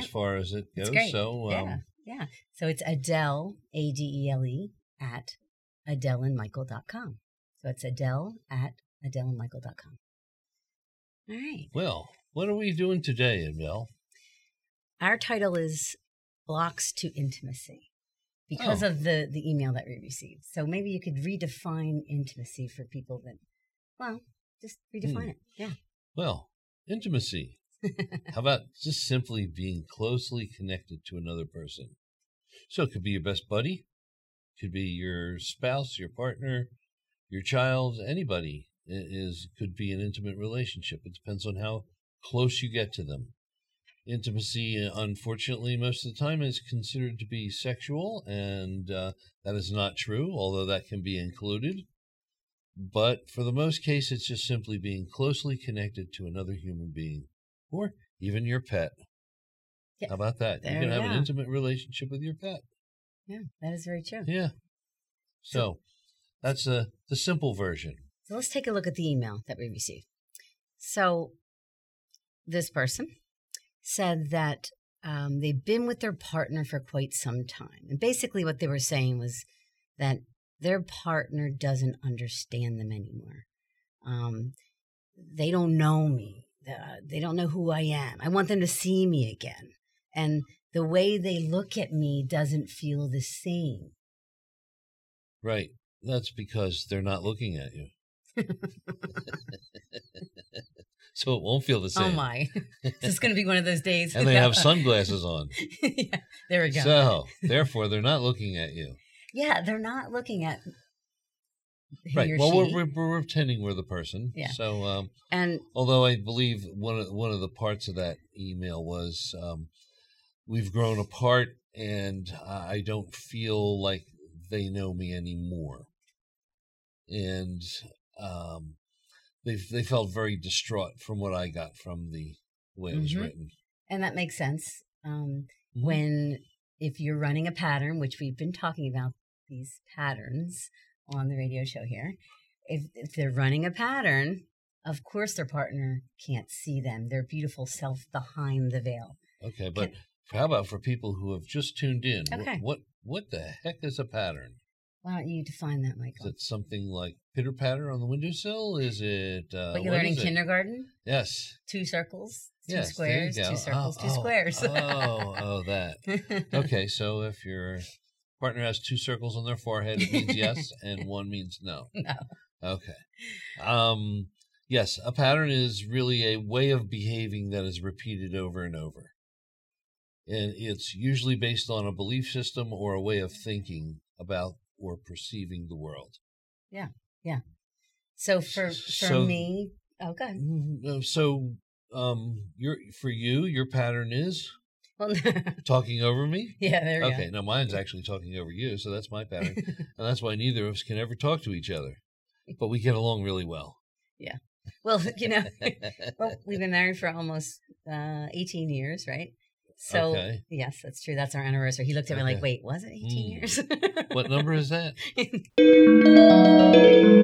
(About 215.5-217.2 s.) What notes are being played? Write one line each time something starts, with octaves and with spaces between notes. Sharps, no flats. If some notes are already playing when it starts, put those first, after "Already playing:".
D#4 B4
D#4
A3
D#4 D#5
D#4 E5
F#3 F#5
D#4 D#5
F#3 C#5
E4 B4
E4 A4
B4
G#3